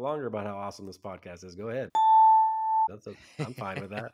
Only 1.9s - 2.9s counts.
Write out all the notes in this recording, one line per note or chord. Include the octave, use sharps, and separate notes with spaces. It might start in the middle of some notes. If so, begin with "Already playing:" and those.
A5